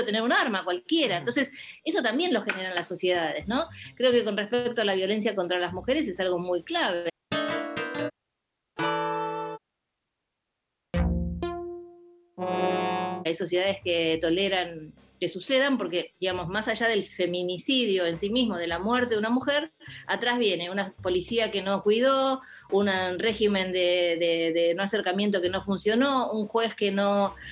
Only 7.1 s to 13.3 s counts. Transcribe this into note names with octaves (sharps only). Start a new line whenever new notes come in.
A3 D4 D#4 A4 G#5
A#3 E4 F#4
B3 A#4 C5
B2 D4
E3 A4 D5
A#1 D#2 F3
F4
G#2 F3 F#3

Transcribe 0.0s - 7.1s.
tener un arma cualquiera. Entonces, eso también lo generan las sociedades, ¿no? Creo que con respecto a la violencia contra las mujeres es algo muy clave.